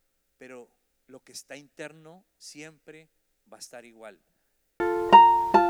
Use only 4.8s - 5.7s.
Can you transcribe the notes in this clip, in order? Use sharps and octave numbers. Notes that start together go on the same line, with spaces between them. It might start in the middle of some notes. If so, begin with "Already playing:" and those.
Already playing: F4 A4
A#5
F4 A5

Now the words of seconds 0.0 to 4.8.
pero lo que está interno siempre va a estar igual.